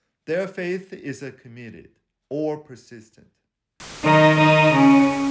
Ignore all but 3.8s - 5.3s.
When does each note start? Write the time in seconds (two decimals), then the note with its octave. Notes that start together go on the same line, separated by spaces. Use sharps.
4.03 D#3 D#4
4.37 D#3 D#4
4.71 C#3 C#4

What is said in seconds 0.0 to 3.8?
their faith is committed or persistent.